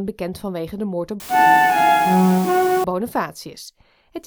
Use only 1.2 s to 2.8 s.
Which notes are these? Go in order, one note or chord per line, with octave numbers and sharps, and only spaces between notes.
F#5 A5
F5 G#5
F#3
F#4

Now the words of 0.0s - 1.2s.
bekend vanwege de moord op